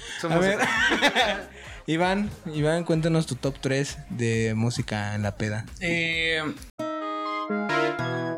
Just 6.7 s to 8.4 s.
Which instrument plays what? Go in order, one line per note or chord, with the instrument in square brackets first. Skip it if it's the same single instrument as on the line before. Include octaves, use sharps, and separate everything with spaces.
[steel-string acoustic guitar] D#4 [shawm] E5
[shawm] G#4
[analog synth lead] C6
[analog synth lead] G#3 [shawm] F5
[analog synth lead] D3 [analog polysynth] E4 F4 A#4
[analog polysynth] B2 [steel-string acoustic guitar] E3 [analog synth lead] G#6